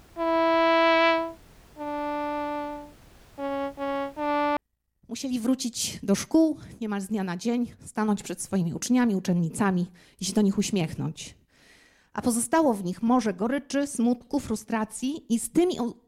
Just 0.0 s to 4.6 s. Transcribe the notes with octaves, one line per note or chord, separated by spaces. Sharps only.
E4
D4
C#4
C#4
D4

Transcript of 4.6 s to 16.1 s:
Musieli wrócić do szkół niemal z dnia na dzień, stanąć przed swoimi uczniami, uczennicami i się do nich uśmiechnąć. A pozostało w nich morze goryczy, smutku, frustracji i z tymi,